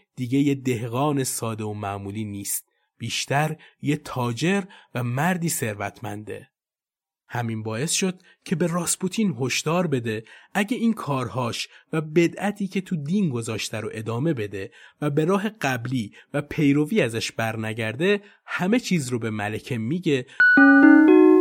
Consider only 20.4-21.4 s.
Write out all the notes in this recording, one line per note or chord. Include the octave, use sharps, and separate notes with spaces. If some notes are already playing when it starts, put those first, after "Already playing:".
Already playing: F#6
C#4
D#4
F#4